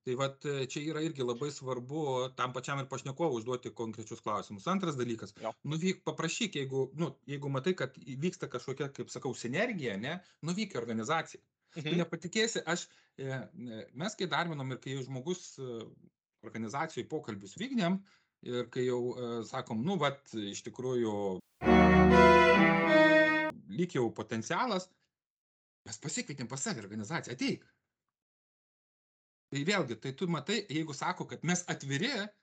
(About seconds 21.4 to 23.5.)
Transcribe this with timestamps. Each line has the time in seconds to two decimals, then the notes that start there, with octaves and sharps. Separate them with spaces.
21.63 D#2 F#3 A#3 F#4
22.09 F4 B4 E5
22.53 E3 G3
22.84 D#4